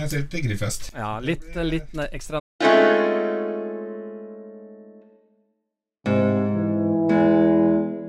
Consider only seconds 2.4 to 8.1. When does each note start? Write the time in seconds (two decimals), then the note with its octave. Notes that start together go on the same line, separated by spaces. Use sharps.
2.60 G#3 A3 C4 C#4 D#4 F4
6.06 G#2 C3
6.55 E3
7.09 E2 G#3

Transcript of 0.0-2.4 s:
jeg ser til grillfest. Ja, Litt, litt ekstra